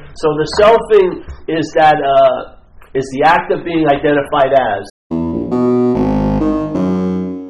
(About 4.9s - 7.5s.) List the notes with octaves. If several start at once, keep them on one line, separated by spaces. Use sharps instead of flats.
E2
A#1
B2
G#1
D#3
F#2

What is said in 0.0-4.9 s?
So the selfing is that uh, is the act of being identified as.